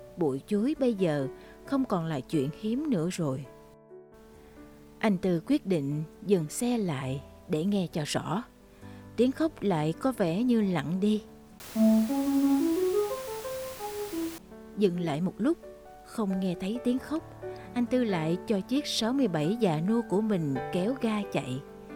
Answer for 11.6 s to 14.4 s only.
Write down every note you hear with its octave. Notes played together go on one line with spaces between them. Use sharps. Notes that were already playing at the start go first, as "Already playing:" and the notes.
A3
C#4
C#4
C#4
E4
F#4
G#4
C5
A4
C5
G#4
E4